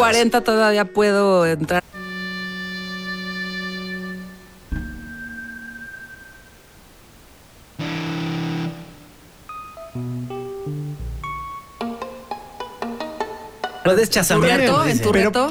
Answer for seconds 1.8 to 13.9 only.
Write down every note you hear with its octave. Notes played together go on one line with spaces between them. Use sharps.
F#3 D5
A#3 D#4 G6
E3 D4
D#6
E5
B2
G4
D3
A#1
C#6
A#3
C5
G#5
B4
A#3
D#4
A4
F#5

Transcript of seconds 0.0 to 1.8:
40 todavía puedo entrar.